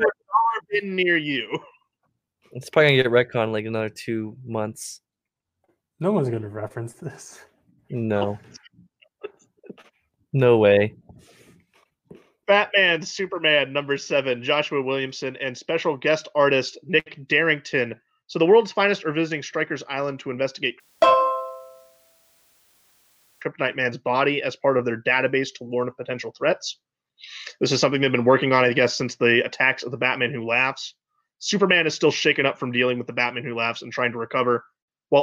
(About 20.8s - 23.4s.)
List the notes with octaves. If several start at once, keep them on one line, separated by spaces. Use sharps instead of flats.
C5 E5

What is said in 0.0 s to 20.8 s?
a dollar near you. It's probably gonna get retcon like another two months. No one's gonna reference this. No. no way. Batman, Superman, number seven, Joshua Williamson, and special guest artist Nick Derington. So, the world's finest are visiting Stryker's Island to investigate